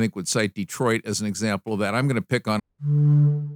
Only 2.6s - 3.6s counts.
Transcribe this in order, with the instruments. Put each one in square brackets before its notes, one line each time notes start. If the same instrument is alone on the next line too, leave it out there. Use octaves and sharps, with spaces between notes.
[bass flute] D3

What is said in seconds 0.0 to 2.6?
think, would cite Detroit as an example of that. I'm going to pick on